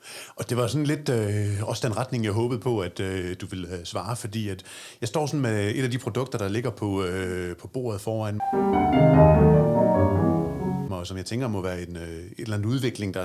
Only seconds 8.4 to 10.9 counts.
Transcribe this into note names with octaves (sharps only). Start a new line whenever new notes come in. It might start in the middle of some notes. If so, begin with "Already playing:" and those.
Already playing: G5
G3 A#3
D2 F#5
C3 D#3 G#3 C4 F5
D#2 D#5
D#3 F#3 A3
A#2 D5
F#3 A#3 D#4
G2 C#5
E3 G#3 B3
C#2
C#3 F#3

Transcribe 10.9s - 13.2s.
mig, og som jeg tænker må være en, øh, en eller anden udvikling, der er